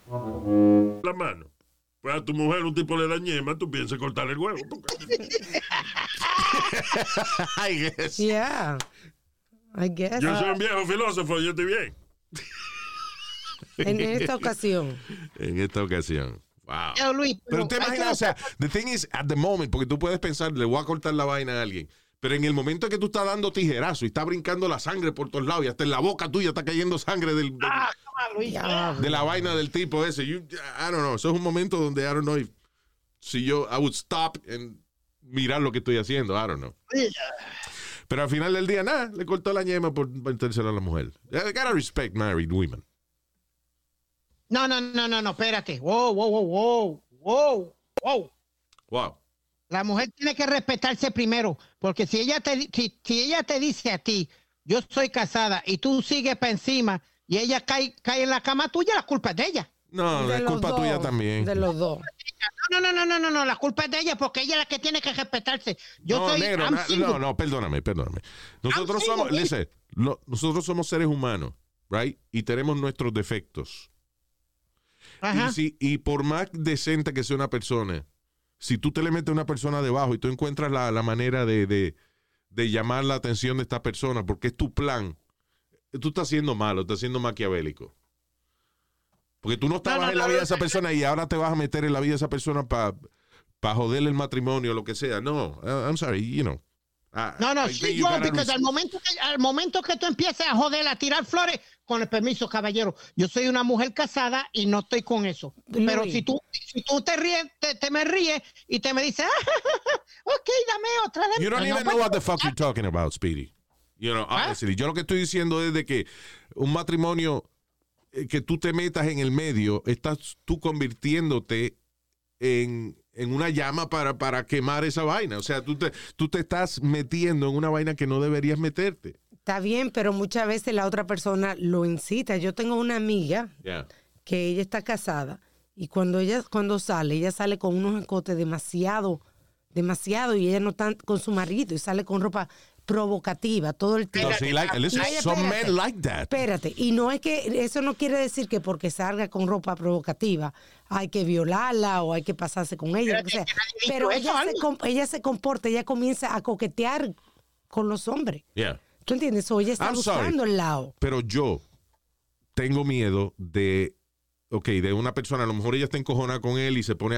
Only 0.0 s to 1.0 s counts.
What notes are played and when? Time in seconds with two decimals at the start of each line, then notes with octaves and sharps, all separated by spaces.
0.09 B2
0.19 A2
0.29 E2
0.39 G#2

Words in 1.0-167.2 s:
la mano. Pues a tu mujer un tipo le da ñema, tú piensas en cortarle el huevo. I guess. Yeah. I guess. Yo soy un viejo filósofo, yo estoy bien. En esta ocasión. En esta ocasión. Wow. Yo, Luis, Pero hay que imaginas, o sea, the thing is, at the moment, porque tú puedes pensar, le voy a cortar la vaina a alguien. Pero en el momento que tú estás dando tijerazo y está brincando la sangre por todos lados y hasta en la boca tuya está cayendo sangre del, del- Ah, de la vaina del tipo ese. You- I don't know. Eso es un momento donde, I don't know, if- si yo, I would stop and mirar lo que estoy haciendo. I don't know. Pero al final del día, nada, le cortó la ñema por metérsela a la mujer. I gotta respect married women. No, no, no, no, no, espérate. Wow, wow, wow, wow, wow, wow. Wow. La mujer tiene que respetarse primero, porque si ella te, di- si, si ella te dice a ti, yo soy casada y tú sigues para encima y ella cae, cae en la cama tuya, la culpa es de ella. No, De es los culpa dos, tuya también. De los dos. No, no, no, no, no, no, no, la culpa es de ella porque ella es la que tiene que respetarse. Yo no, soy negro, na- no, no, perdóname, perdóname. Nosotros somos, listen, lo- nosotros somos seres humanos, right? Y tenemos nuestros defectos. Ajá. Y, si, y por más decente que sea una persona, si tú te le metes a una persona debajo y tú encuentras la, la manera de, de- de llamar la atención de esta persona porque es tu plan, tú estás siendo malo, estás siendo maquiavélico. Porque tú no estabas no, en la no, vida de esa persona y ahora te vas a meter en la vida de esa persona para joderle el matrimonio o lo que sea. No, I'm sorry, you know. I- No, no, gotta porque res- al momento, que, al momento que tú empieces a joder, a tirar flores, con el permiso, caballero, yo soy una mujer casada y no estoy con eso. Pero si tú, si tú te ríes, te, te me ríes y te me dices, ah, ok, dame otra. dame You don't otra". even No, know what the pues, fuck you're talking about, Speedy. You know, ¿Ah? yo lo que estoy diciendo es de que un matrimonio eh, que tú te metas en el medio, estás tú convirtiéndote en, en una llama para, para quemar esa vaina. O sea, tú te, tú te estás metiendo en una vaina que no deberías meterte. Está bien, pero muchas veces la otra persona lo incita. Yo tengo una amiga Yeah. que ella está casada y cuando ella cuando sale, ella sale con unos escotes demasiado, demasiado y ella no está con su marido y sale con ropa provocativa todo el tiempo. No, sí, like- listen, some espérate, men like that. Espérate, y no es que eso no quiere decir que porque salga con ropa provocativa hay que violarla o hay que pasarse con ella, lo que sea. Pero ella se, ella se comporta, ella comienza a coquetear con los hombres. Yeah. ¿Tú entiendes? O ella está I'm sorry. buscando el lado. Pero yo tengo miedo de, ok, de una persona, a lo mejor ella está encojonada con él y se pone